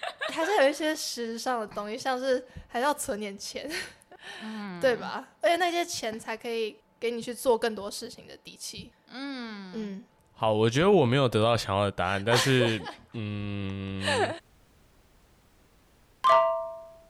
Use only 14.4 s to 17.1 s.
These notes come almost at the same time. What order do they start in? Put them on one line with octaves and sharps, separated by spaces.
C6 D6 E5 A#5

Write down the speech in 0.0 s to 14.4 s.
还是有一些实质上的东西，像是还是要存点钱，嗯，对吧？而且那些钱才可以给你去做更多事情的底气。嗯嗯。好，我觉得我没有得到想要的答案，但是，嗯，